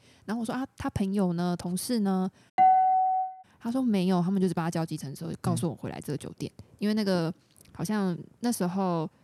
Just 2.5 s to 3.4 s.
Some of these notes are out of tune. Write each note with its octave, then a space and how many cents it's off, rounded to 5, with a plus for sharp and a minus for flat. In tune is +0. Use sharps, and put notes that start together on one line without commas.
F#5 +25